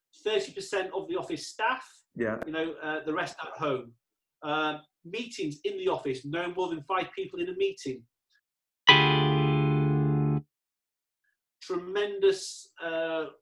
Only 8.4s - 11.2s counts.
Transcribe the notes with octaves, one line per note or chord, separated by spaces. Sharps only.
D2 D3 F4 G4 G#4 B5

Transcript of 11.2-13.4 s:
Tremendous, uh,